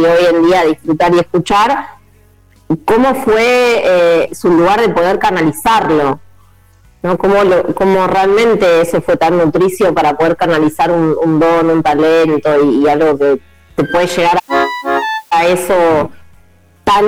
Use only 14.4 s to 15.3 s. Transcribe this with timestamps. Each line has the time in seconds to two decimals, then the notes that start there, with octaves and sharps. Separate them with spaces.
14.50 C#4 F4 G#4 B5
14.84 C#4 F4 G#4
14.96 A#5
15.01 A5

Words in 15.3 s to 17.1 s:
a eso tan